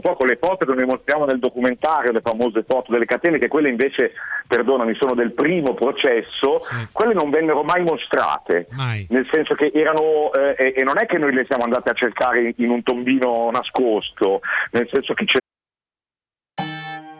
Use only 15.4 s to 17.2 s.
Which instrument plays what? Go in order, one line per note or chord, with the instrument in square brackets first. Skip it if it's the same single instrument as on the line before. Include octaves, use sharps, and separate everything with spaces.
[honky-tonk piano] D#3 G5 F#7 [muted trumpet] A4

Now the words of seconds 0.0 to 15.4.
poco. Le foto che noi mostriamo nel documentario, le famose foto delle catene, che quelle invece, perdonami, sono del primo processo, quelle non vennero mai mostrate, Mai. nel senso che erano, eh, e, non è che noi le siamo andati a cercare in, un tombino nascosto, nel senso che ce